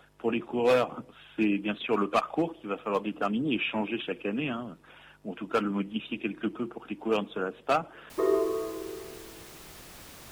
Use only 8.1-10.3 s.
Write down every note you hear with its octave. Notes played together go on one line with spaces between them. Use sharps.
E4 F#4 G4 A4 B4 E5